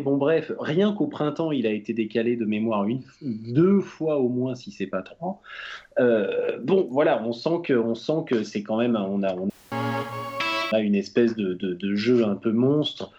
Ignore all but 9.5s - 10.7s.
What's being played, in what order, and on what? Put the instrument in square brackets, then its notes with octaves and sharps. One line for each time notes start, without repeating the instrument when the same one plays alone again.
[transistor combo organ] A#2 C#4 G#4
C#5
[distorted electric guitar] E4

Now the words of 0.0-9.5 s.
Bon, bref, rien qu'au printemps, il a été décalé de mémoire une, deux fois au moins, si c'est pas trois. Euh, bon, voilà, on sent que, on sent que c'est quand même, on a, on